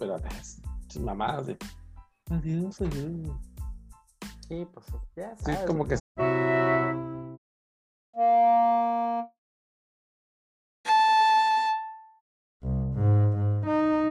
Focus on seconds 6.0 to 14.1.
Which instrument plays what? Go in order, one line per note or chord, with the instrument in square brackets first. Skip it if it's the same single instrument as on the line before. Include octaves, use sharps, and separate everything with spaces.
[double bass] C3 E4 [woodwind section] F#3 F#4 E5
[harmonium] A#3
[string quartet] A5
[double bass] C2
G#2
G#2
D#4